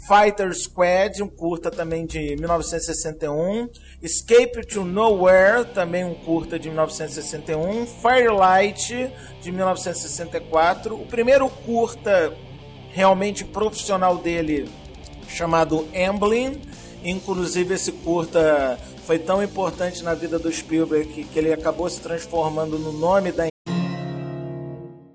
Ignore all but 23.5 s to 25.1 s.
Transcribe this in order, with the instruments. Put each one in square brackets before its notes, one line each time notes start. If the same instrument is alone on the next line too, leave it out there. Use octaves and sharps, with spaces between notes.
[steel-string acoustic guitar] D#2 C#3 F3 A#4 D#5 E5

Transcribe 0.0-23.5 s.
Fighter Squad, um curta também de 1961, Escape to Nowhere, também um curta de 1961, Firelight, de 1964, o primeiro curta realmente profissional dele, chamado Amblin, inclusive esse curta foi tão importante na vida do Spielberg que, ele acabou se transformando no nome da